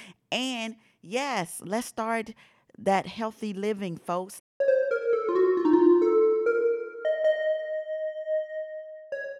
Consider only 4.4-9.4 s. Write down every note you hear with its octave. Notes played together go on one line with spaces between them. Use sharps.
C#5
C5
A#4
A4
F4
F#4
F4
D#4
F4
A4
A#4
D#5
D#5
C#5